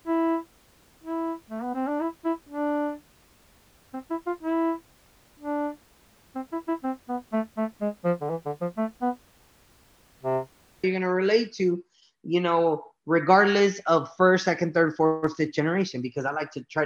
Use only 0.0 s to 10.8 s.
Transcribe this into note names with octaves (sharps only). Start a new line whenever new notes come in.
E4
E4
A3
B3
C4
D4
E4
E4
D4
C4
E4
F4
E4
D4
C4
E4
E4
C4
B3
A3
A3
G#3
F3
D3
E3
D3
F3
A3
B3
C3